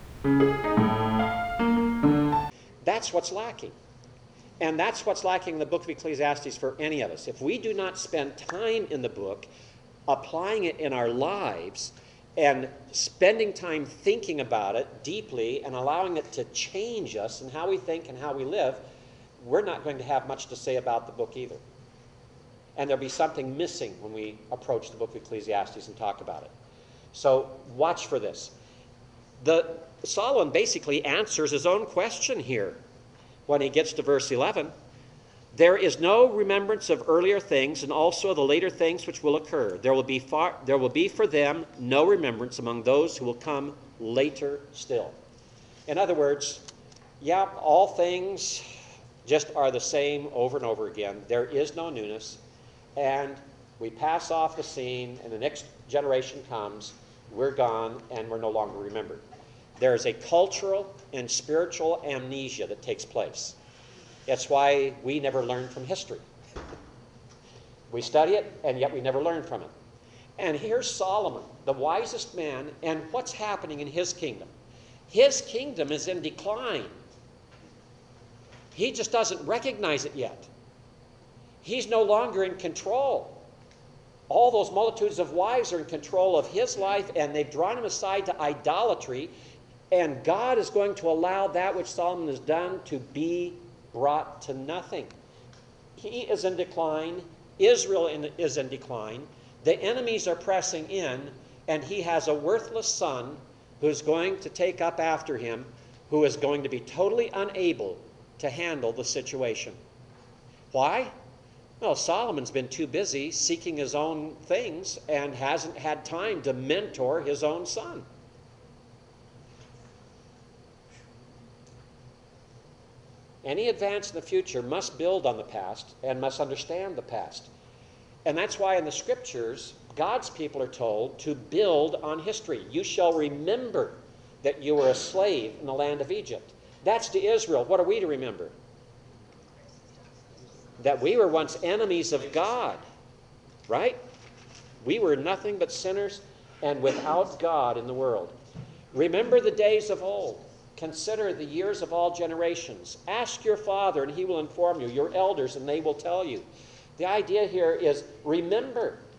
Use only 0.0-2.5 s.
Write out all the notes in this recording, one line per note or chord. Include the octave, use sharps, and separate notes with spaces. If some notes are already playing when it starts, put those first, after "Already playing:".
C#3
G#4
D#4
A2
F5
A#3
A#3
D3
A5